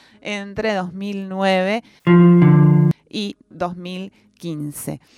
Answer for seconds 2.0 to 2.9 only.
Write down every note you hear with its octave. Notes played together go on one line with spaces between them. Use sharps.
F3
D3